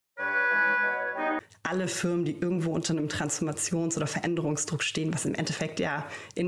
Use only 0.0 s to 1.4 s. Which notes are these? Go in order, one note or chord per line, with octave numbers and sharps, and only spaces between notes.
G2 B4 C#5
E3 G#3 C#4
B2
G3 B3 D#4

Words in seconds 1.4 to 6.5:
alle Firmen, die irgendwo unter einem Transformations- oder Veränderungsdruck stehen, was im Endeffekt ja in